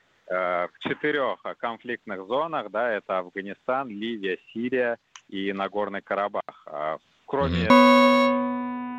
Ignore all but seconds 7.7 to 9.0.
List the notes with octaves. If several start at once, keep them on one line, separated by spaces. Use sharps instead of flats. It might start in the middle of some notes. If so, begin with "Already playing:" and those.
Already playing: B3 C#5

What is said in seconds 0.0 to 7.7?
э, в четырех конфликтных зонах, да, это Афганистан, Ливия, Сирия и Нагорный Карабах. А кроме mm-hmm.